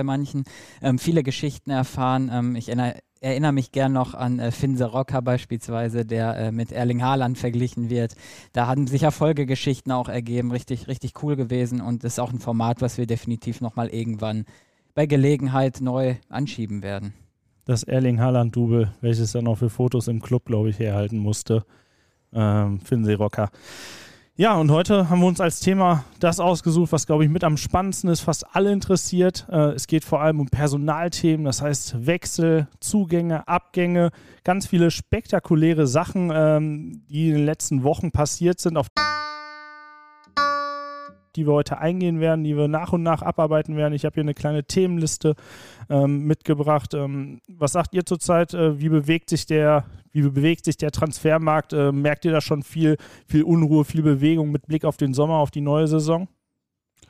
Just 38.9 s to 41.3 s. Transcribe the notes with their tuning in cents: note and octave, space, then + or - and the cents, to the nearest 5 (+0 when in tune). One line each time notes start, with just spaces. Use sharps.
D4 +35
D4 -40